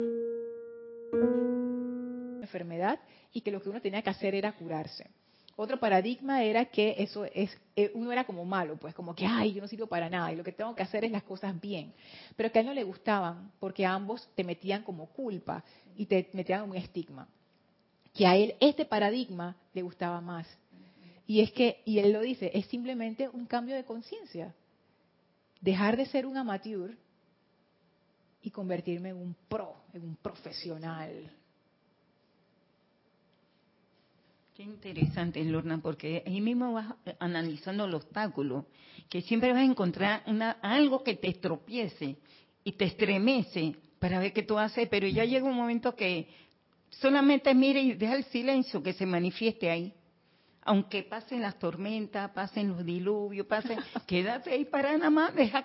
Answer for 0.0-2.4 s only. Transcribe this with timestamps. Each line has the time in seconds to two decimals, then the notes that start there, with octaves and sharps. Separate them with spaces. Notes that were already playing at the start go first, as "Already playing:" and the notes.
Already playing: A#3
1.13 A#3
1.21 B3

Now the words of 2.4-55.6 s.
enfermedad y que lo que uno tenía que hacer era curarse. Otro paradigma era que eso es, eh, uno era como malo, pues como que, ay, yo no sirvo para nada y lo que tengo que hacer es las cosas bien. Pero que a él no le gustaban porque ambos te metían como culpa y te metían un estigma. Que a él este paradigma le gustaba más. Y es que, y él lo dice, es simplemente un cambio de conciencia. Dejar de ser un amateur y convertirme en un pro, en un profesional. Qué interesante, Lorna, porque ahí mismo vas analizando el obstáculo, que siempre vas a encontrar algo que te estropiece y te estremece para ver qué tú haces, pero ya llega un momento que solamente mire y deja el silencio que se manifieste ahí aunque pasen las tormentas, pasen los diluvios, pasen, quédate ahí para nada más, deja